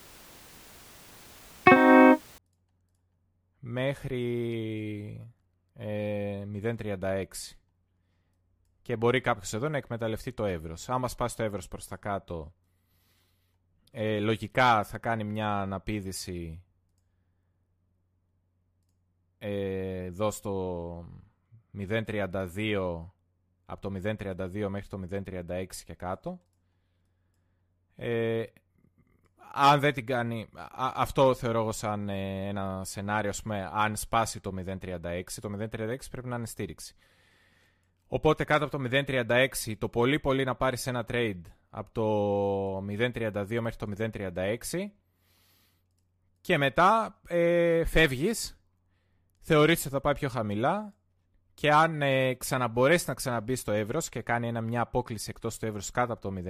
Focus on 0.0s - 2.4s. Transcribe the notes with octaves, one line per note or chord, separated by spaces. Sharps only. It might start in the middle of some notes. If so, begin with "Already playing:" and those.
C4 D#4 F#4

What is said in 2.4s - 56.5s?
μέχρι ε, 0.36 και μπορεί κάποιος εδώ να εκμεταλλευτεί το εύρος. Άμα σπάσει το εύρος προς τα κάτω, ε, λογικά θα κάνει μια αναπήδηση ε, εδώ στο 0.32 από το 0.32 μέχρι το 0.36 και κάτω. Ε, αν δεν την κάνει, αυτό θεωρώ εγώ σαν ε, ένα σενάριο, πούμε, αν σπάσει το 0.36, το 0.36 πρέπει να είναι στήριξη. Οπότε κάτω από το 0.36 το πολύ πολύ να πάρεις ένα trade από το 0.32 μέχρι το 0.36 και μετά ε, φεύγεις, θεωρείς ότι θα πάει πιο χαμηλά και αν ε, ξαναμπορέσεις να ξαναμπεί στο εύρος και κάνει ένα, μια απόκληση εκτός του εύρους κάτω από το